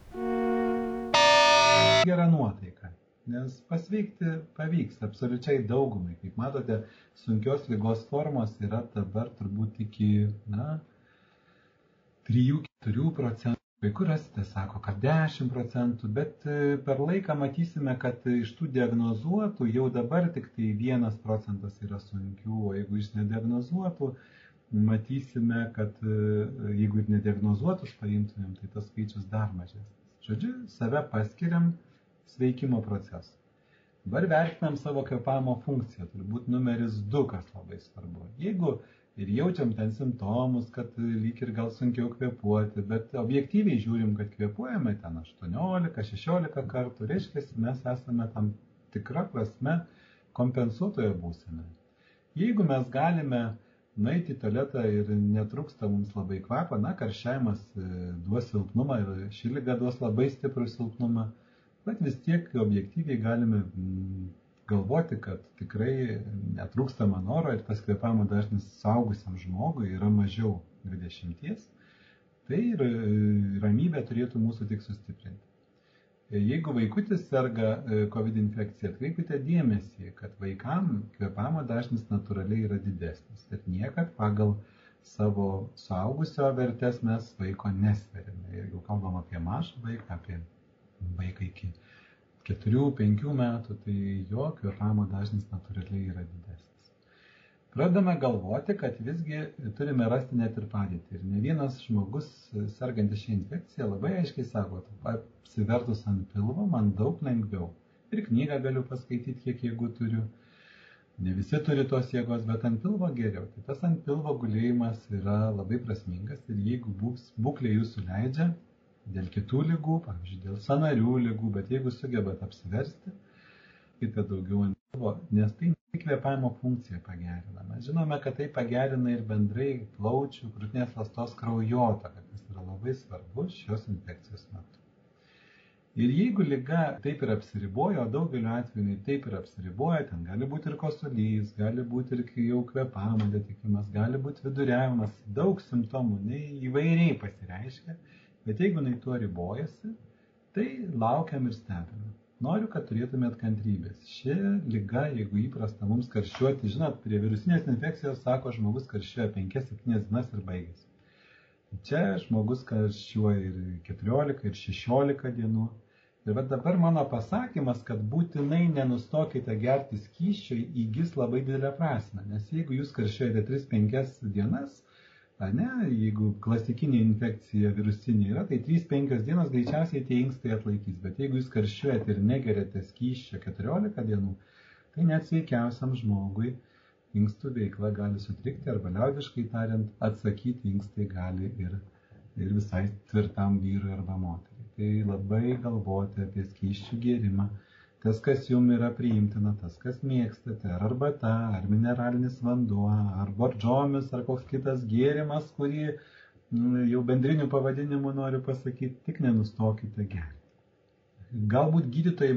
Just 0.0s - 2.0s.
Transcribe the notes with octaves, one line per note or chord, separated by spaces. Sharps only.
A#3 F#4
D5 E5 A#5